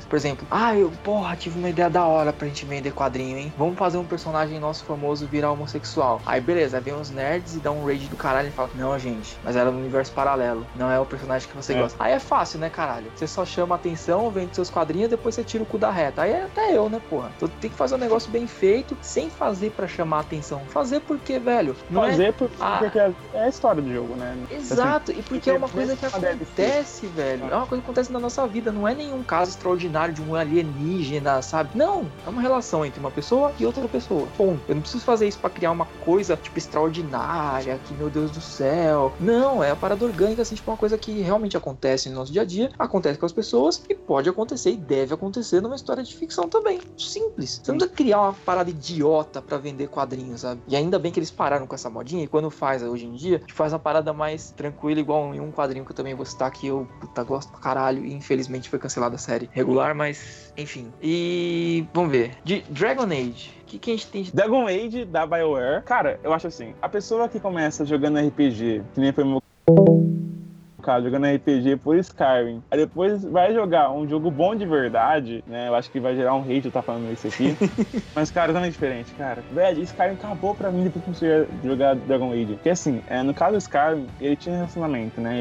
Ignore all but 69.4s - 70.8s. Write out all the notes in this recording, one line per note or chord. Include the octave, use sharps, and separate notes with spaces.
E3
G3
E3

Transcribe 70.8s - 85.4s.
caso, jogando RPG por Skyrim, aí depois vai jogar um jogo bom de verdade, né? Eu acho que vai gerar um hate eu tá falando isso aqui. Mas, cara, não é diferente, cara. Velho, Skyrim acabou pra mim depois que comecei a jogar Dragon Age. Porque assim, é, no caso do Skyrim, ele tinha relacionamento, né?